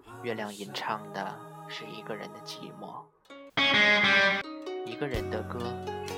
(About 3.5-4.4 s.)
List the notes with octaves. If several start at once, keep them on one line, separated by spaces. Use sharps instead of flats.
C#4
G#3
G3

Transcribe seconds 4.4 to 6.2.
一个人的歌。